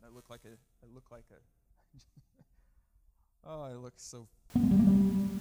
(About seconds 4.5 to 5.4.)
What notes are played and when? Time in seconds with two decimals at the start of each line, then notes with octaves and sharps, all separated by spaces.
4.56 B3
4.63 G#3
4.71 G3
4.79 A#3
4.87 G3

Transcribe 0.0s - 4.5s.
And I look like a, I look like a, oh, I look so